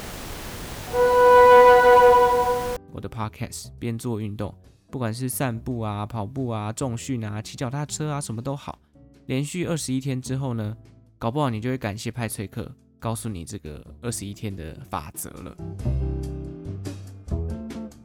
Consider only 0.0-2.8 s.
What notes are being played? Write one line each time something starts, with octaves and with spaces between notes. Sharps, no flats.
B3 B4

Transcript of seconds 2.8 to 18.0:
我的 podcast 边做运动，不管是散步啊、跑步啊、重训啊、骑脚踏车啊，什么都好。连续二十一天之后呢，搞不好你就会感谢派崔克告诉你这个二十一天的法则了。